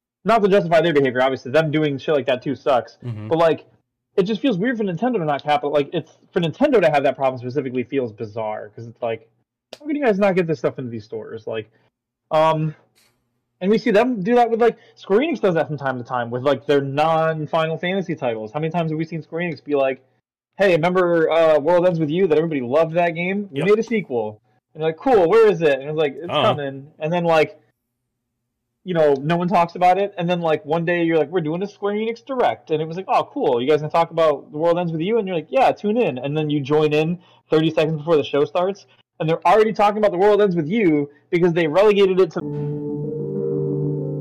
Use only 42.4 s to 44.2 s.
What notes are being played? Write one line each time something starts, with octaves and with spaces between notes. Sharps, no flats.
D3 A4
D3
D3 A4
D3
D3 A#4
G3
G3 A#4
D3
D3
D3
C4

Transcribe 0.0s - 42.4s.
Not to justify their behavior, obviously. Them doing shit like that too sucks. Mhm. But like, it just feels weird for Nintendo to not capital. Like, it's for Nintendo to have that problem specifically feels bizarre because it's like, how can you guys not get this stuff into these stores? Like, um, and we see them do that with like Square Enix does that from time to time with like their non-Final Fantasy titles. How many times have we seen Square Enix be like, "Hey, remember uh, World Ends with You? That everybody loved that game. We made a sequel." And like, "Cool, where is it?" And it's like, "It's Uh-huh. coming." And then like you know, no one talks about it, and then like one day you're like, we're doing a Square Enix Direct, and it was like, oh, cool, you guys gonna talk about the world ends with you, and you're like, yeah, tune in, and then you join in 30 seconds before the show starts, and they're already talking about the world ends with you because they relegated it to